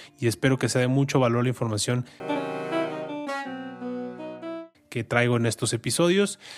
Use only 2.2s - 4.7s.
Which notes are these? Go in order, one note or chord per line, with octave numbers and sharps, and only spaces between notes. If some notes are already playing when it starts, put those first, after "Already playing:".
Already playing: C3 D#3 F#3
D4
C#4
E4
D#4
D4
C#4
B2 F#3 C4
B3
D#4
E4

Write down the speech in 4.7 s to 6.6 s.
que traigo en estos episodios.